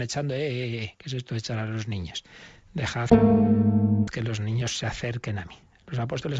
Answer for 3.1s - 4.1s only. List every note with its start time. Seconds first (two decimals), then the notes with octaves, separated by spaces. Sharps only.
3.11 G#2 A3 A#3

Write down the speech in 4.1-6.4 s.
que los niños se acerquen a mí. Los apóstoles